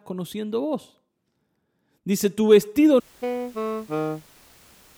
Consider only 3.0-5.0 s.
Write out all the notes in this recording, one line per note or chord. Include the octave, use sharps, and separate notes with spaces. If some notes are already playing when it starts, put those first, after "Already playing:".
B3
A3
D#3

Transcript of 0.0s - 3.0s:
conociendo vos. Dice, tu vestido